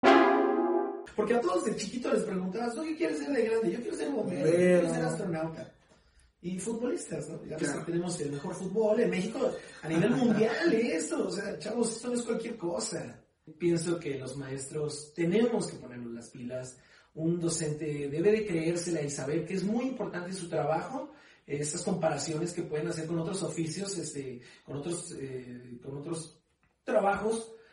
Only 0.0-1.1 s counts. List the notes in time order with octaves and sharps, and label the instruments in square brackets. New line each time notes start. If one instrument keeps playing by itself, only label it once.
[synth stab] B3 C#4 E4 F4 G4 G#4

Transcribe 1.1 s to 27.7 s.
Porque a todos de chiquito les preguntabas, ¿qué quieres ser de grande? Yo quiero ser bombero, yo quiero ser astronauta. Y futbolistas, ¿no? Ya claro. que tenemos el mejor fútbol en México a nivel mundial, esto, o sea, chavos, esto no es cualquier cosa. Pienso que los maestros tenemos que ponernos las pilas. Un docente debe de creérsela y saber que es muy importante su trabajo, esas comparaciones que pueden hacer con otros oficios, este, con otros, eh, con otros trabajos,